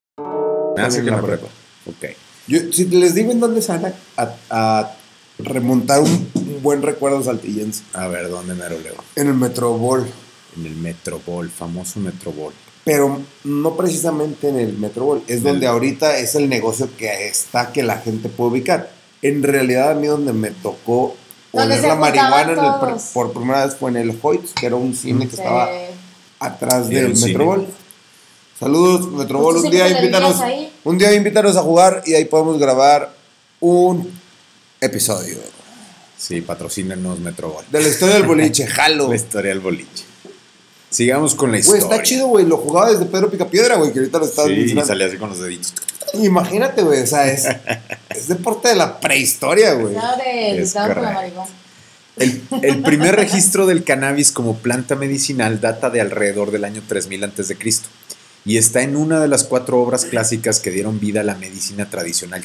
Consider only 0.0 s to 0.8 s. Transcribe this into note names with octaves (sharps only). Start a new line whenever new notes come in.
D3
F#3
D#3